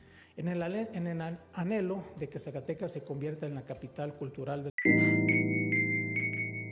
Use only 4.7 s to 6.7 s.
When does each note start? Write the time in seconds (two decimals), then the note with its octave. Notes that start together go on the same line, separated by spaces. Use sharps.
4.78 B6
4.85 A2 E3 G3 B3 D#4 C7
5.29 C#7
5.72 C7
6.16 C#7
6.33 C#7